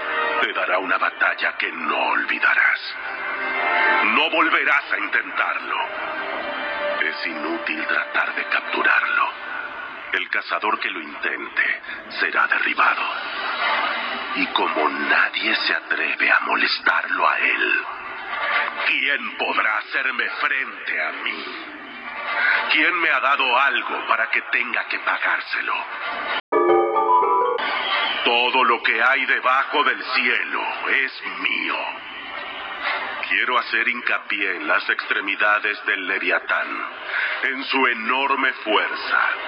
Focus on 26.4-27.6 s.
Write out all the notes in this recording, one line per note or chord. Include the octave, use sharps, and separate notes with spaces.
D4 F4 G#4 A4 D5 D#5
A4 C#5 G5
G#5 A5 D6
B5
G4 G#4 A#4 G#5
B4 C#6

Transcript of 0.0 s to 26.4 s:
te dará una batalla que no olvidarás. No volverás a intentarlo. Es inútil tratar de capturarlo. El cazador que lo intente será derribado. Y como nadie se atreve a molestarlo a él, ¿quién podrá hacerme frente a mí? ¿Quién me ha dado algo para que tenga que pagárselo?